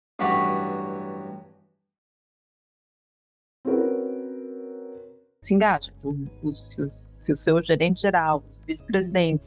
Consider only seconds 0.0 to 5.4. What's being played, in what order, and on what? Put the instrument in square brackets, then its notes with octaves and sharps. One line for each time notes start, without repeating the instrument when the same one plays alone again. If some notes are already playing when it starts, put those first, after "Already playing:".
[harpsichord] A1 G2 F#3 B5 C#6 D6
[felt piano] C4 C#4 F#4 A#4 B4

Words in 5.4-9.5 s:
se engaja. Então, os, os, se o seu gerente geral, os vice-presidentes